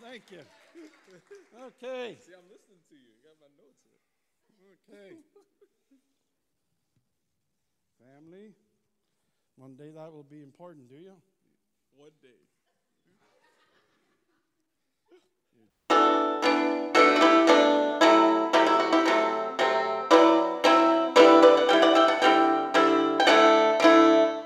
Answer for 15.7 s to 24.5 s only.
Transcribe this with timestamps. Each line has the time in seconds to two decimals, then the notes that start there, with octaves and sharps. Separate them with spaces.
15.90 E3 B3 D4 F#4 A4
16.42 E3 B3 D4
16.95 B2 A3 D4 F#4 A4
17.16 F#4
17.21 E4 G4
17.47 B2 A3 D4
18.01 C3 F#3 A3 E4
18.53 C3 F#3 A3 E4 G4
18.66 E4
18.80 F#4
18.93 E4 G4
19.06 C3 F#3 A3 C4 A4
19.59 C3 F#3 A3 C4
20.11 F#3 C4 E4 B4 D5
20.64 F#3 C4 E4
21.16 D3 G3 C4 E4 B4 D5
21.42 B4 D5
21.57 F#5
21.69 D3 G3 E4 G5
21.82 D5 F#5
21.95 E5 G5
22.08 F#5 A5
22.22 D3 G3 C4 E4 G5
22.74 D3 G3 C4 E4
23.20 G5
23.27 D3 A3 E4 D5 F#5
23.80 D3 A3 E4